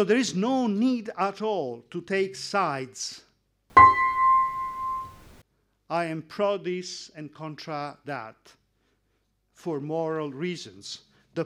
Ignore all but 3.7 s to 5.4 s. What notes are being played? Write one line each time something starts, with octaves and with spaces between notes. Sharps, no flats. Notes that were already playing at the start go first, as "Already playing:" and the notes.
C6 B6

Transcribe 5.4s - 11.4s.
I am pro this and contra that for moral reasons. The